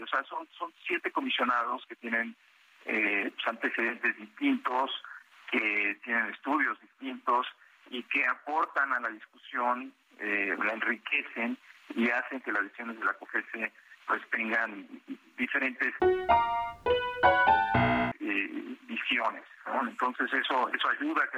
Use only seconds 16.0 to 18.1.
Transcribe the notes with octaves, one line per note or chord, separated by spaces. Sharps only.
F#4
F5 A#5 D6
B4 F#7
C#5 F#5 B5 F#6
G5 A5
B1